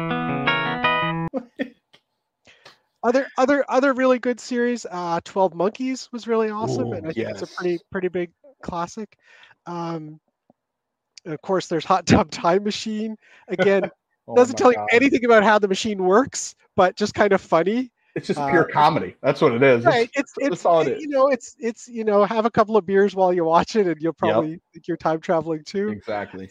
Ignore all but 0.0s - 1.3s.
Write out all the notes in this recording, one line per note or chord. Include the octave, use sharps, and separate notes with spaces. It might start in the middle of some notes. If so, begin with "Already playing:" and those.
Already playing: E3
B3
C#3
E3 A#4 C#5
B3
E3 B4 D#5
E3